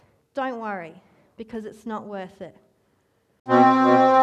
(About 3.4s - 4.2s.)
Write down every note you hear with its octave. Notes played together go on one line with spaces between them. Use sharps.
B2 C4
B2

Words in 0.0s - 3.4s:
don't worry, because it's not worth it.